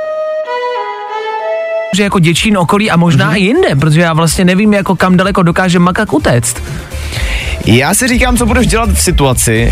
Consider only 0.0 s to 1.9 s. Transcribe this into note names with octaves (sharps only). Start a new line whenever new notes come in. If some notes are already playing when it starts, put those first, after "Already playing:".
Already playing: D#5
B4
G#4
A4
E5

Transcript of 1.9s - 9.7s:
že jako děčín okolí a možná mm-hmm. i jinde, protože já vlastně nevím, jako kam daleko dokáže makak utéct. Já si říkám, co budeš dělat v situaci,